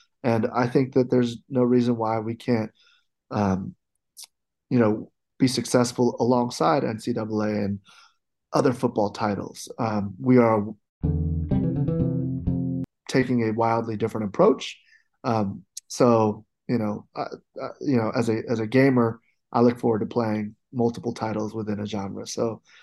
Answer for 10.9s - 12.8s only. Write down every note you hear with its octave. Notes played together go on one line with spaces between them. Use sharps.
E2 D3
F2 C3 G3
E3
D3
E3
F2 C3
F2 C3